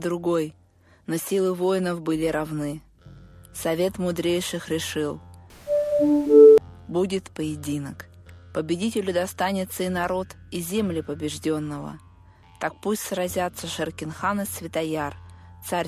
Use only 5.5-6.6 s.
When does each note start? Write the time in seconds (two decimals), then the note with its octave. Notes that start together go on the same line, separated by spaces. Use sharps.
5.68 D5
6.00 D4
6.28 A4